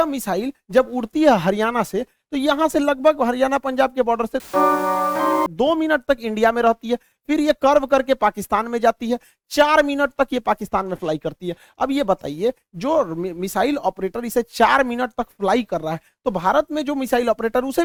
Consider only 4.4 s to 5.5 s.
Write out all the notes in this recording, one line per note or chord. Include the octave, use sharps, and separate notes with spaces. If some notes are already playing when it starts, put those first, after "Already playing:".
F#3 D4
D#4 C6